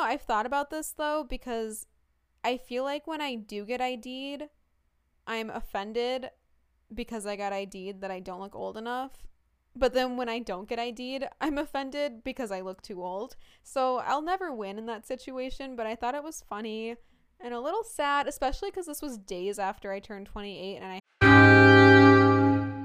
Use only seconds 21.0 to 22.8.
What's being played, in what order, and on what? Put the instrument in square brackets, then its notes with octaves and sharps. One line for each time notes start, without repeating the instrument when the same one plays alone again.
[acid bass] G#2 [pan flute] C#4 [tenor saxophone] G4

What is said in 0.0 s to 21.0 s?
I've thought about this though because I feel like when I do get ID'd, I'm offended because I got ID'd that I don't look old enough. but then when I don't get ID'd, I'm offended because I look too old. So I'll never win in that situation, but I thought it was funny and a little sad, especially because this was days after I turned 28 and I